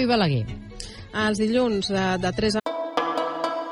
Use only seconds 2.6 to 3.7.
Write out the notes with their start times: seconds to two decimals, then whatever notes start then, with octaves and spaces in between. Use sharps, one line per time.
2.66 E4
2.97 E3
3.17 E4
3.44 E4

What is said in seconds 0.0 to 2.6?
i Balaguer. Els dilluns de, de 3